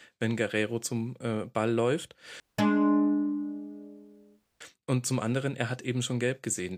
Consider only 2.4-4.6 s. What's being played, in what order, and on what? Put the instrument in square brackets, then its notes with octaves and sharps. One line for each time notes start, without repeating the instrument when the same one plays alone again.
[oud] G#3 D4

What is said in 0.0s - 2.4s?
wenn Guerrero zum äh, Ball läuft.